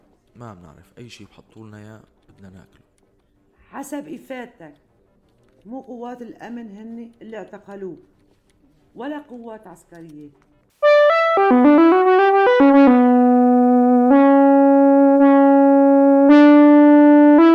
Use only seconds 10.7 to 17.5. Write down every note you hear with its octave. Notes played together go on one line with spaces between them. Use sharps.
D5
E5
G4
B3
D4
E4
F#4
F#4
G4
G4
B4
C#4
C#4
B3
C#4
C#4
D4
E4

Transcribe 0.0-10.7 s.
ما بنعرف. أي شي بحطوا لنا إياه بدنا ناكله. حسب إفادتك مو قوات الأمن هن اللي اعتقلوه ولا قوات عسكرية.